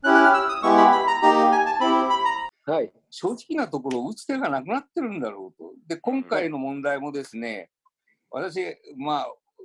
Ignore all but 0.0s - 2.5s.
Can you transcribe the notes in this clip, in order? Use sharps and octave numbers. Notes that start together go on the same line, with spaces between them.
C#4 E4 G4 F#6
F#6
F6
E6
D#6
G#3 B3 E4 G4 C#6
B5
B5
A#5
A#3 D#4 G4 A#5
G#5
A5
C4 E4 G4 B5
B5
A#5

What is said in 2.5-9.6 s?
はい、正直なところ、打つ手がなくなってるんだろうと。で、今回の問題もですね、私、まあ、